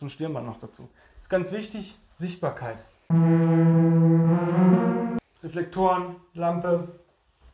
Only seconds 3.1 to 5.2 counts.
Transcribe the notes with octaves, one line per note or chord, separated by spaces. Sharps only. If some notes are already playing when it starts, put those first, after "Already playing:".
Already playing: E3
E3
E3
F3
F#3
A#3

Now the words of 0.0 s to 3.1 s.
ein Stirnband noch dazu. Ist ganz wichtig, Sichtbarkeit.